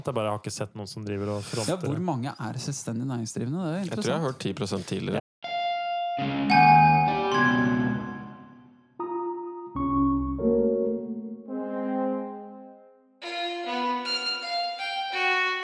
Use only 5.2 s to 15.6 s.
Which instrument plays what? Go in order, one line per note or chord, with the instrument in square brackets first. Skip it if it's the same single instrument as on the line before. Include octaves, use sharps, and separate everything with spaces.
[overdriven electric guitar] F5
C#3 G#3
[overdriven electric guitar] D#2 [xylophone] F#5 G#5 G6
[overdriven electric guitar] G4 D5
[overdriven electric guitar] C#2 B2 [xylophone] C6 G#6
[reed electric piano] F4 A#5 D#6
C2 C#4 C#6
A3 A#3 F#4 A4 A#4 C#5
[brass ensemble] G#3 C4
[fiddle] F4
B3
F6
F5
G5
F#4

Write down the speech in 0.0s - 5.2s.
Jeg bare har ikke sett noen som driver og Ja, Hvor mange er selvstendig næringsdrivende? Det er Jeg tror jeg har hørt 10 Jeg tidligere.